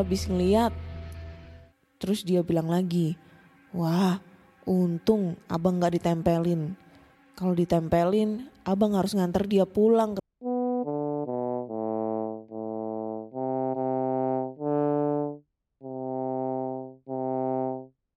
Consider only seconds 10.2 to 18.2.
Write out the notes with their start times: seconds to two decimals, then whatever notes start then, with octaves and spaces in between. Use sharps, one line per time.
10.44 B3
10.84 D3
11.26 B2
11.69 A2
12.51 A2
13.34 C3
13.76 C3
14.59 D3
15.83 C3
17.09 C3